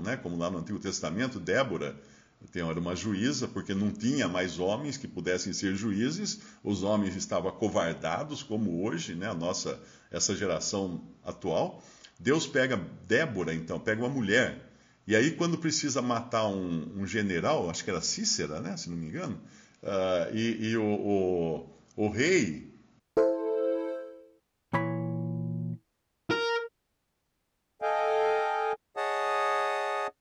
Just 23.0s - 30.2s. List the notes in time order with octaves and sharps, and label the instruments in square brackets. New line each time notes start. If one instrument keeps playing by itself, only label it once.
[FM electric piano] E4 A4 C5
[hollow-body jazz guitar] A#2 E3 C#5 B5
[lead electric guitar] A#4
[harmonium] A4 D#5 F5 G5 G#5
[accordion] G#4 C#5 D#5 F#5 A5 D#6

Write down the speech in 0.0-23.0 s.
né, como lá no Antigo Testamento, Débora era uma juíza, porque não tinha mais homens que pudessem ser juízes, os homens estavam acovardados, como hoje, né, a nossa, essa geração atual. Deus pega Débora, então, pega uma mulher, e aí quando precisa matar um, um general, acho que era Cícera, né, se não me engano, uh, e, e o, o, o, rei